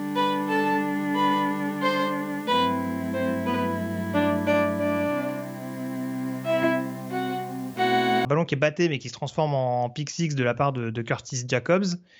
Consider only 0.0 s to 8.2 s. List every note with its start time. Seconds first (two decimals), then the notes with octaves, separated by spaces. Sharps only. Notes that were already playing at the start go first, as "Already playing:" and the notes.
Already playing: D3 G3 D4
0.16 B4 B5
0.48 A4 A5
1.15 B4 B5
1.82 C5 C6
2.47 G2 F#3 A3 C4 E4 B4 B5
3.13 C4 C5
3.46 B3 B4
4.14 D4 D5
4.46 D4 D5
4.79 D4 D5
5.12 C3 G3 C4 E4
6.45 E4 E5
7.11 F#4 F#5
7.77 B2 A3 C4 E4 F#4 F#5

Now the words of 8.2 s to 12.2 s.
ballon qui est batté, mais qui se transforme en pick six de la part de, de Curtis Jacobs,